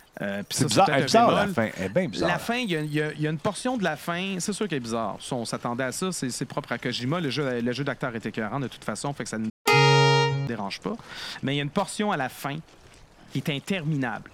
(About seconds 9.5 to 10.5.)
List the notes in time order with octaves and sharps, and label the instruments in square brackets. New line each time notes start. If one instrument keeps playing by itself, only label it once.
[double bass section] C#3 [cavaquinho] G#4 [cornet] A#4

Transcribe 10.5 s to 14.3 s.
dérange pas. Mais il y a une portion à la fin qui est interminable.